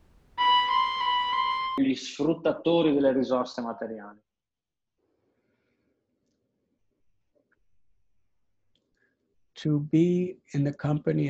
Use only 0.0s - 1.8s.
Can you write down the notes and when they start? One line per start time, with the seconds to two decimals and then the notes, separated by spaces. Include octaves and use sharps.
0.38 B5
0.70 C6
1.00 B5
1.33 C6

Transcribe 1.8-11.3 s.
gli sfruttatori delle risorse materiali. to be in the company